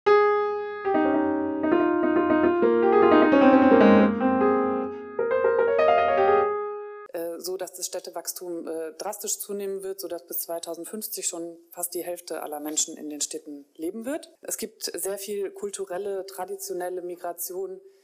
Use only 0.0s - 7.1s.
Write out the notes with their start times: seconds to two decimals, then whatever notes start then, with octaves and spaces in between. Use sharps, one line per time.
0.06 G#4
0.85 G4
0.94 D#4
1.04 C#4
1.14 D#4
1.63 D#4
1.72 F4
1.80 D#4
2.03 D#4
2.16 F4
2.30 D#4
2.43 F4
2.62 A#3
2.82 G4
2.92 G#4
3.02 F4
3.11 D#4
3.22 D#4
3.32 C#4
3.41 C4
3.53 C#4
3.62 C4
3.71 A#3
3.80 G#3
4.00 A#3
4.20 C4
4.40 G#4
5.19 A#4
5.31 C5
5.44 A#4
5.59 A#4
5.67 C#5
5.78 D#5
5.88 F5
5.98 D#5
6.08 C#5
6.17 G4
6.28 G#4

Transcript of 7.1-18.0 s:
so dass das Städtewachstum äh, drastisch zunehmen wird, so dass bis 2050 schon fast die Hälfte aller Menschen in den Städten leben wird. Es gibt sehr viel kulturelle, traditionelle Migration,